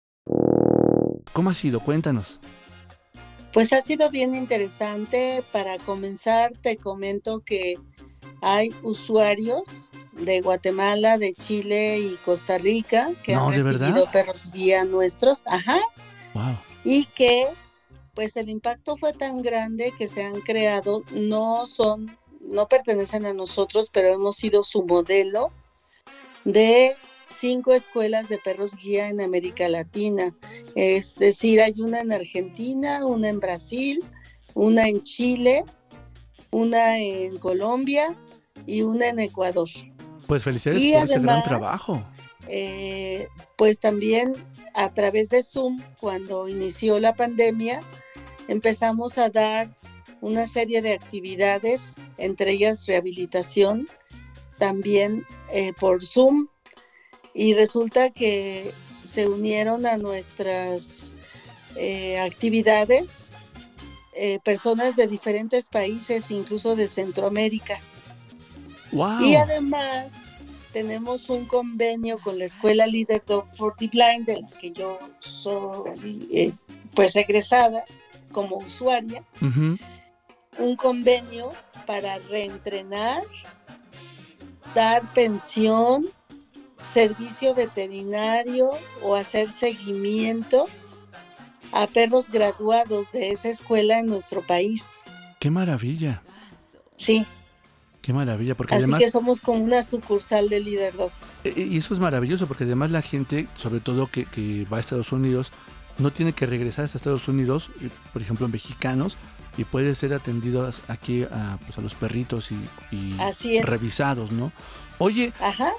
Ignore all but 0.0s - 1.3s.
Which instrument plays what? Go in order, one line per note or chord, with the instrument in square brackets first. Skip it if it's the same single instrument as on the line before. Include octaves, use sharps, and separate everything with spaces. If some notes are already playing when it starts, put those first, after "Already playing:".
[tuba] D#1